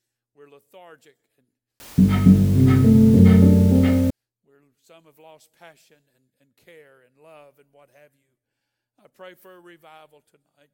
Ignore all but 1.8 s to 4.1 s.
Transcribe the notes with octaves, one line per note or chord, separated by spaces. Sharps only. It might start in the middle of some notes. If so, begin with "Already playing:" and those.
G1
G1
C3
A3
F#2
D4
C4